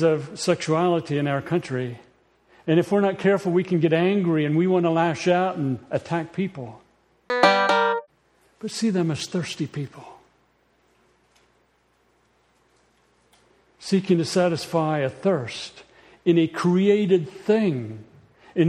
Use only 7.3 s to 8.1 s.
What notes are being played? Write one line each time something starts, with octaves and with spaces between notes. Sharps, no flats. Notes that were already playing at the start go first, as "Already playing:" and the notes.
Already playing: B3
G3 G4
G3 A#4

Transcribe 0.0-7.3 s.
of sexuality in our country, and if we're not careful, we can get angry and we want to lash out and attack people.